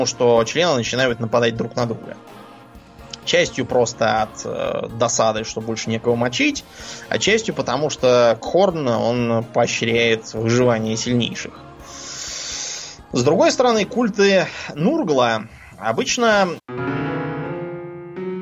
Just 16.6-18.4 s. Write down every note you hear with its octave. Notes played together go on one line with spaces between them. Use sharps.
B2
C#3
D3
D#3
E3
F3
F#3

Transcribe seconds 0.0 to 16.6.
что члены начинают нападать друг на друга. Частью просто от э, досады, что больше некого мочить, а частью потому, что Корн, он поощряет выживание сильнейших. С другой стороны, культы Нургла обычно